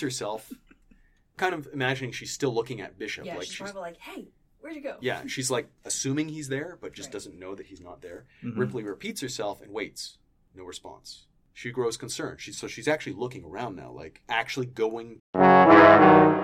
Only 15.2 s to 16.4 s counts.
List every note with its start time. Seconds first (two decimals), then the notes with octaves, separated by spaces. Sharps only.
15.35 F#2 C#3 F#3
15.65 G#2 E3
15.96 G2 D#3 F#3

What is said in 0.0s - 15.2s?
herself, kind of imagining she's still looking at Bishop. Yeah, like she's probably like, "Hey, where'd you go?" yeah, she's like assuming he's there, but just Right. doesn't know that he's not there. Mhm. Ripley repeats herself and waits. No response. She grows concerned. She's so she's actually looking around now, like actually going